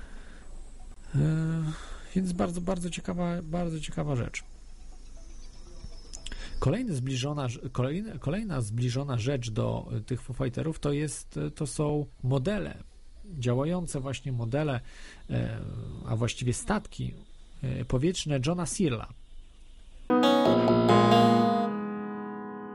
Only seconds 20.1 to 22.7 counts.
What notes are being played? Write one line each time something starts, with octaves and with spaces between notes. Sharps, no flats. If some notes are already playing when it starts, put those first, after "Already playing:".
Already playing: B3 D#4
C#4
A#1
A#1
A#2 G#3
A#3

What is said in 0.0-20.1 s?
Y, więc bardzo, bardzo ciekawa, bardzo ciekawa rzecz. Kolejny zbliżona, kolejna, kolejna zbliżona rzecz do tych Foo Fighterów to, jest, to są modele, działające właśnie modele, e, a właściwie statki e, powietrzne Johna Searla.